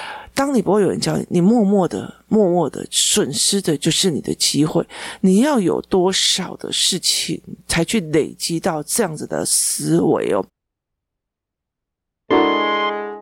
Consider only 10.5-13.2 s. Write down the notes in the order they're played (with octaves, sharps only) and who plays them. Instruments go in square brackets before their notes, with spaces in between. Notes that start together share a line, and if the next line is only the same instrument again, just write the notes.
[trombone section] G#3 [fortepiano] D4 E4 F#4 [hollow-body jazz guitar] A4 A#4 [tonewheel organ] C6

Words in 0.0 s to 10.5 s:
当你不会有人教你，你默默的、默默的损失的就是你的机会。你要有多少的事情才去累积到这样子的思维哦？